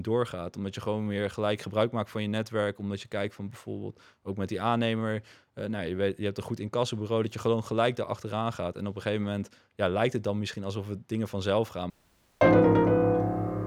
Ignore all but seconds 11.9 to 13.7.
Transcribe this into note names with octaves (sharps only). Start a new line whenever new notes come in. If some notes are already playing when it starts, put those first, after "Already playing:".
A1 G#2 F3 C5
B4
A#4
A#4
B4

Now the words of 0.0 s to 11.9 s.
doorgaat. Omdat je gewoon weer gelijk gebruik maakt van je netwerk. Omdat je kijkt van bijvoorbeeld ook met die aannemer. Uh, nou, je, weet, je hebt een goed incassobureau dat je gewoon gelijk daar achteraan gaat. En op een gegeven moment ja, lijkt het dan misschien alsof het dingen vanzelf gaan.